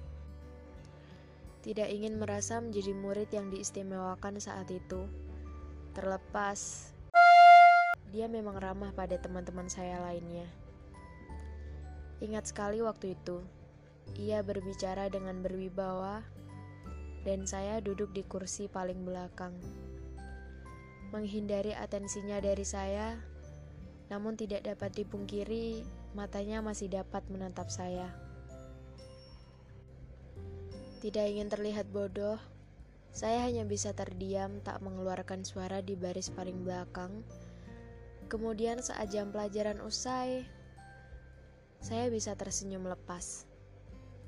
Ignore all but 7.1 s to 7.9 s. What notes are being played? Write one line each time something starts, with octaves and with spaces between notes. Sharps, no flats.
F5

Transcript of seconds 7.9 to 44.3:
dia memang ramah pada teman-teman saya lainnya. Ingat sekali waktu itu, ia berbicara dengan berwibawa, dan saya duduk di kursi paling belakang. menghindari atensinya dari saya, namun tidak dapat dipungkiri matanya masih dapat menatap saya. Tidak ingin terlihat bodoh, saya hanya bisa terdiam tak mengeluarkan suara di baris paling belakang. Kemudian saat jam pelajaran usai, saya bisa tersenyum lepas.